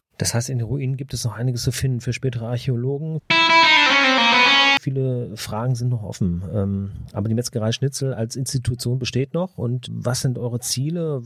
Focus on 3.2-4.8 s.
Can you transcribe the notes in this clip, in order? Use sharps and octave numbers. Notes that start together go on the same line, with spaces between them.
E4
E4
D#4
D4
C4
C#4
C4
A#3
B3
C#4